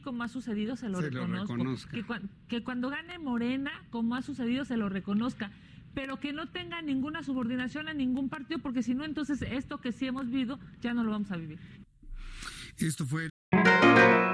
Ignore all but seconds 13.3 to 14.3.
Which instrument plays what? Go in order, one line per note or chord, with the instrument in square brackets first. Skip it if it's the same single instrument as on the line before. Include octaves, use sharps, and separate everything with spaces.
[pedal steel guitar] F#3 G#3 E4
[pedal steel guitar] F#3 F#6 [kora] A#4 C5
[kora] A#2 D#5 [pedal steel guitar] C#4
[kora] F#3 B4 [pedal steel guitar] A#3 C5
[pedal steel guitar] E5